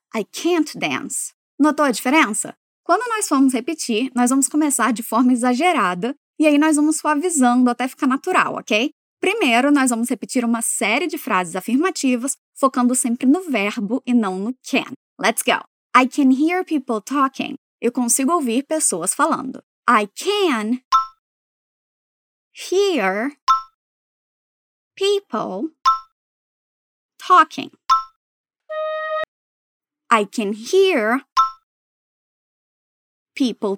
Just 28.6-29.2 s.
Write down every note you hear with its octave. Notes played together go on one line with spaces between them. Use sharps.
D#5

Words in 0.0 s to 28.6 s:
I can't dance. Notou a diferença? Quando nós formos repetir, nós vamos começar de forma exagerada e aí nós vamos suavizando até ficar natural, ok? Primeiro, nós vamos repetir uma série de frases afirmativas, focando sempre no verbo e não no can. Let's go! I can hear people talking. Eu consigo ouvir pessoas falando. I can hear people talking.